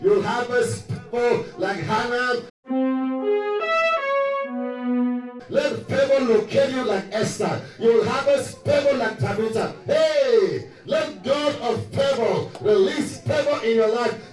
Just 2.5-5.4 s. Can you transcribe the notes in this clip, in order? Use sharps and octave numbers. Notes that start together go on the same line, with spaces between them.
C4
G#4
E5
C#5
B3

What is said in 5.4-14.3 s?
Let favor locate you like Esther. You will harvest favor like Tabitha. Hey! Let God of favor release favor in your life.